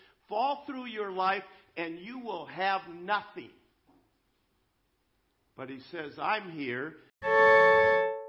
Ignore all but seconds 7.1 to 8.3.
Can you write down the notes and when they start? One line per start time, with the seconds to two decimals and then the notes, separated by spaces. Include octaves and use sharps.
7.27 A4 C#5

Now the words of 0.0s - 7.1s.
fall through your life, and you will have nothing. But He says, I'm here